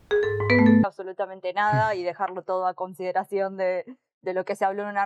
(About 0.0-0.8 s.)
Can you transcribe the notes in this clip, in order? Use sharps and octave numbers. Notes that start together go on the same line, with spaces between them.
G#4
G#2 A4
G#2
B3 B4
A3
A4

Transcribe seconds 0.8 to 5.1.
absolutamente nada y dejarlo todo a consideración de, de lo que se habló en una